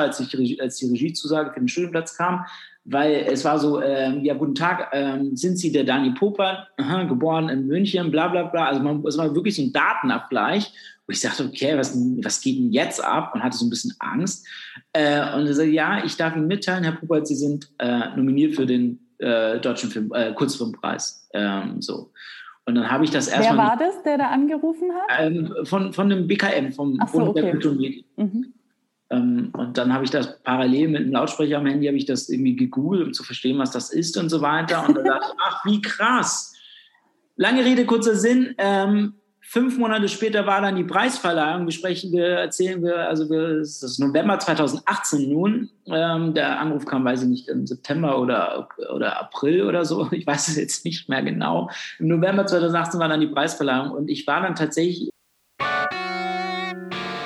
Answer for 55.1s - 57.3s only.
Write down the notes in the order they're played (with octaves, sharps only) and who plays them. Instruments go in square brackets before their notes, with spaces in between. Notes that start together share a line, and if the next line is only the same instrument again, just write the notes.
[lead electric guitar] C#3 A3 [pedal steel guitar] C#5 D5 F#5
[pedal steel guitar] F#3 F4 [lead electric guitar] F#4
[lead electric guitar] D3 A#3